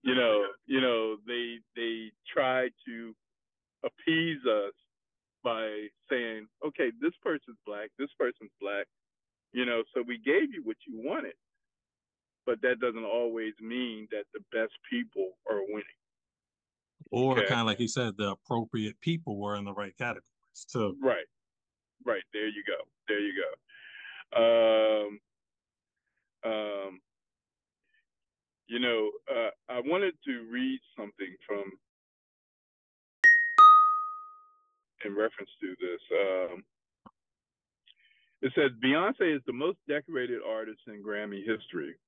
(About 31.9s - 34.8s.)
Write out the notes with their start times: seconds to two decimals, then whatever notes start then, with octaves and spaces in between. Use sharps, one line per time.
33.24 A#6
33.58 D#6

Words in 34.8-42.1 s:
in reference to this. Um, it says Beyonce is the most decorated artist in Grammy history.